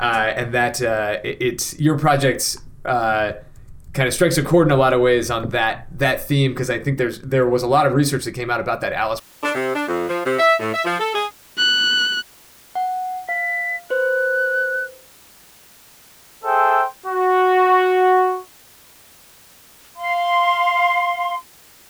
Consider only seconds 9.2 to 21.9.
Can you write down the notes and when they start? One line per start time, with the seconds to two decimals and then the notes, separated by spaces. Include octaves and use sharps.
9.43 D4
9.55 C3
9.74 D4
9.87 F2
10.08 F3
10.25 C3
10.39 E5
10.60 A2
10.73 E5
10.85 F3
11.00 A4
11.14 G#4
11.58 F#6
12.75 F#5
13.29 F5 B6
13.90 B4 C5 F#6
16.44 G#4 A4 C5 E5 G5
17.06 F#4
19.96 F5 C6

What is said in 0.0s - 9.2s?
Yeah. Uh, and that uh, it, it's your project's uh, kind of strikes a chord in a lot of ways on that that theme because I think there's there was a lot of research that came out about that Alice